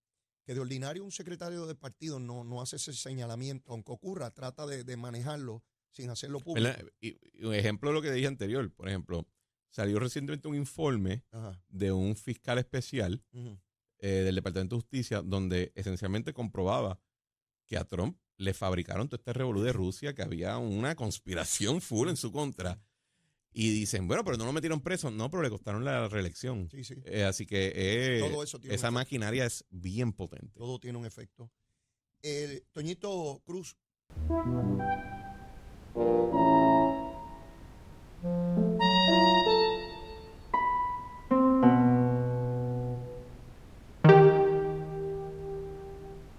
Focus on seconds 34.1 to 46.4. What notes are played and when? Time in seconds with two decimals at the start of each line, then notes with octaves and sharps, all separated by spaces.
34.16 D#2
34.30 E4
34.45 B2
34.62 G2
34.79 G5
35.96 A#1 G2 A#2
36.32 A1 C#4 E4 A#5
38.22 F3
38.57 A3
38.79 F#3 A#5
39.08 E4 F4
39.46 A4 A5
40.54 B5
41.31 C4
41.62 B2
44.04 D#3 G4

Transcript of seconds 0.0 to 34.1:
que de ordinario un secretario de partido no, no hace ese señalamiento, aunque ocurra, trata de, de manejarlo sin hacerlo público. ¿Verdad? Y, y un ejemplo de lo que dije anterior, por ejemplo, salió recientemente un informe Ajá. de un fiscal especial eh, del Departamento de Justicia donde esencialmente comprobaba que a Trump le fabricaron todo este revolú de Rusia, que había una conspiración full en su contra. Y dicen, bueno, pero no lo metieron preso. No, pero le costaron la reelección. Sí, sí. Eh, así que eh, Todo eso tiene esa maquinaria es bien potente. Todo tiene un efecto. El Toñito Cruz,